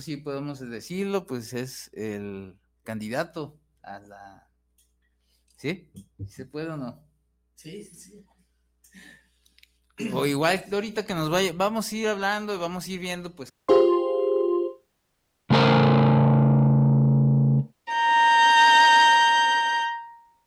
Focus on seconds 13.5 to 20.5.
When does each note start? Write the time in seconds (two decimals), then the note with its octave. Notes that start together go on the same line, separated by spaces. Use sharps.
13.69 F4 G4 G#4 C5 C6
15.50 C#3 A3 F4 A#4 C5
17.93 A#5 G6